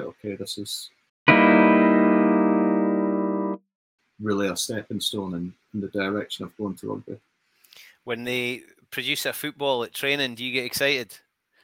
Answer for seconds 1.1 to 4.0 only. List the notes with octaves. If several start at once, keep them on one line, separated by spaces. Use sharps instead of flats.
G3 A#3 D#4 E4 B4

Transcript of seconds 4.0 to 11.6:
really a stepping stone in, in the direction of going to rugby. When they produce a football at training, do you get excited?